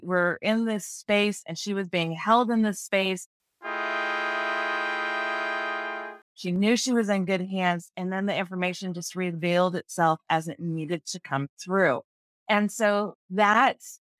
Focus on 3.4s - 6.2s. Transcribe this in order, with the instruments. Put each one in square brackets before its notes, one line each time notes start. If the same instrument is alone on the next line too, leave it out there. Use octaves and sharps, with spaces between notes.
[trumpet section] A3 E4 F4 G#4 D#5 G5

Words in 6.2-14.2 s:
She knew she was in good hands. And then the information just revealed itself as it needed to come through. And so that's